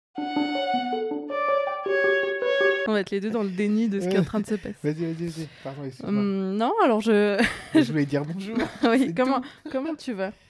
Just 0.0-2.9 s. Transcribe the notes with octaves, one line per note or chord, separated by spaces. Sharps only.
D4 F#5
D4
C#5
B3
A4
D4
C#5 D5
C#5
G5
G4 C#5
G4
G4
B4 C#5
G4